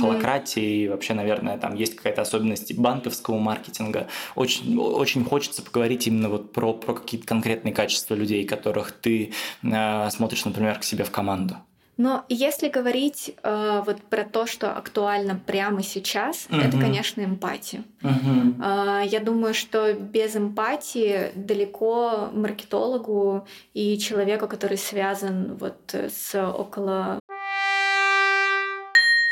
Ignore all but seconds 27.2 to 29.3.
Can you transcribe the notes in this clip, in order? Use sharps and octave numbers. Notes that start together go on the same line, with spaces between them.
G4
A#6